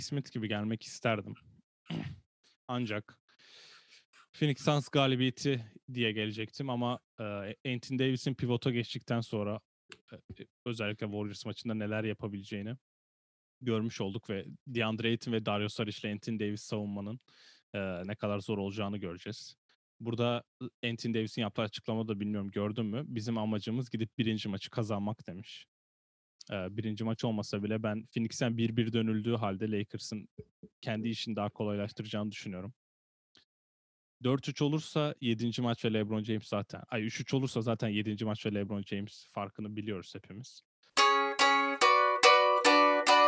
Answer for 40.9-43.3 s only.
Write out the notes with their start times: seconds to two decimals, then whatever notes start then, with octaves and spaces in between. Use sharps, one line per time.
40.97 C#4 G#4 C#5
41.39 C#4 G#4 C#5
41.81 F#4 B4 D5
42.23 F#4 B4 D5
42.65 D4 F#4 B4 D5
43.07 D4 F#4 B4 D5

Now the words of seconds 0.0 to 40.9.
Smith gibi gelmek isterdim. Ancak Phoenix Suns galibiyeti diye gelecektim ama e, Anthony Davis'in pivota geçtikten sonra e, özellikle Warriors maçında neler yapabileceğini görmüş olduk ve DeAndre Ayton ve Dario Saric ile Anthony Davis savunmanın e, ne kadar zor olacağını göreceğiz. Burada Anthony Davis'in yaptığı açıklamada bilmiyorum gördün mü? Bizim amacımız gidip birinci maçı kazanmak demiş. E, birinci maç olmasa bile ben Phoenix'ten 1-1 dönüldüğü halde Lakers'ın kendi işini daha kolaylaştıracağını düşünüyorum. 4-3 olursa 7. maç ve LeBron James zaten. Ay 3-3 olursa zaten 7. maç ve LeBron James farkını biliyoruz hepimiz.